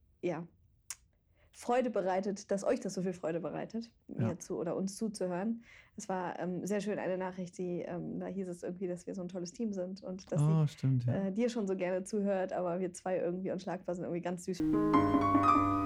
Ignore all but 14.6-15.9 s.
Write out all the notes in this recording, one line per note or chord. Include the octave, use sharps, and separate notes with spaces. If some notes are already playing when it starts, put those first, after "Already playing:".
Already playing: D#3
G#3
G2 C6
G2
C#6
G2
D#6
D6
G2